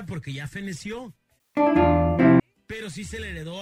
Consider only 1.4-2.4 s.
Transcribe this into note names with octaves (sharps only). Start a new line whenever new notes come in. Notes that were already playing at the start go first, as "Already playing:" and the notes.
D4
E4
E2 D4 F4
C3 F3 C4 E4